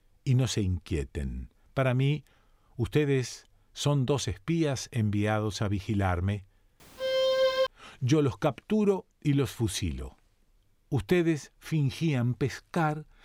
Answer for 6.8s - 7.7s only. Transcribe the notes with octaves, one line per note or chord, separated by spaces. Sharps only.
C5